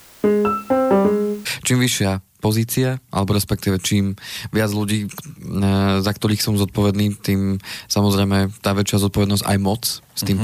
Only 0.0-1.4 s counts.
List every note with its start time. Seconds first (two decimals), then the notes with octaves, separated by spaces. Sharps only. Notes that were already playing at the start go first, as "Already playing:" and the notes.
0.24 G#3
0.45 E6
0.70 C4
0.91 G3
1.05 G#3